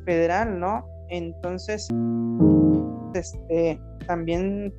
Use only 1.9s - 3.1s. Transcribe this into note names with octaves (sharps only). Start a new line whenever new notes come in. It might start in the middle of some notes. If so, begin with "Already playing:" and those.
Already playing: A#2
F2 D#3 G#3